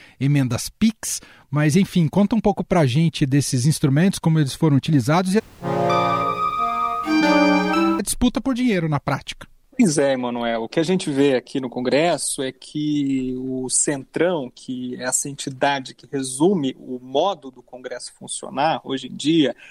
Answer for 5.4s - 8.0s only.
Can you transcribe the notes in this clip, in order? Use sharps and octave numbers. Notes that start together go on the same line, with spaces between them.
A#2 C#3 F3
D6 D#6
A#3
F3 A3 D#4 G5
F#3 D4 D#4 G#4
G3 E4 E6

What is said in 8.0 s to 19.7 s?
a disputa por dinheiro na prática. Pois é, Emanuel. O que a gente vê aqui no Congresso é que o Centrão, que é essa entidade que resume o modo do Congresso funcionar hoje em dia,